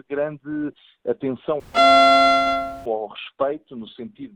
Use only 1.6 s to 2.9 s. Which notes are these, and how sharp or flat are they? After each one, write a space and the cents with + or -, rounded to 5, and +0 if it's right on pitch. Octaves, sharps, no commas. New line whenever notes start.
C#4 -45 F5 -35